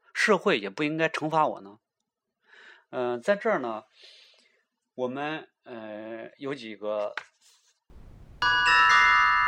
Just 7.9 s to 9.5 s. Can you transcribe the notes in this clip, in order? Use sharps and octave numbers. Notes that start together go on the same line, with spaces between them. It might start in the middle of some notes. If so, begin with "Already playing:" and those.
B5 D6 F#6 G#6
E6 A6 A#6 E7 F7
D6 D#6 F#6 A#6 C7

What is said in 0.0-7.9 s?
社会也不应该惩罚我呢？嗯，在这儿呢。我们呃有几个